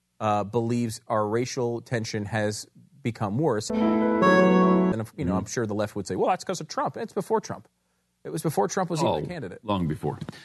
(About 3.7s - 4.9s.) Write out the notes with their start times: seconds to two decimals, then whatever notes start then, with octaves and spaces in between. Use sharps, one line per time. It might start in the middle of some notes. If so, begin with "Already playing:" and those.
Already playing: A3 B3
3.81 E4
4.02 B4
4.22 F#3 C#5
4.41 B3
4.62 E4